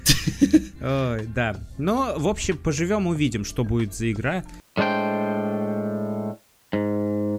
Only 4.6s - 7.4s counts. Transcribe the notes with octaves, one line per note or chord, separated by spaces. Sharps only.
A2 G#3 D4 C5 G5
G#2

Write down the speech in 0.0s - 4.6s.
Ой, да. Но, в общем, поживем, увидим, что будет за игра.